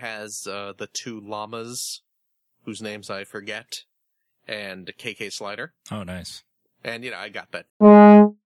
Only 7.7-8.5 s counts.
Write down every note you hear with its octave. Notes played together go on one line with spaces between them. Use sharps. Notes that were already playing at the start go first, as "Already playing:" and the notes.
G#3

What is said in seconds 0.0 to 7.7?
has uh, the two llamas, whose names I forget, and KK Slider. Oh, nice. And, you know, I got that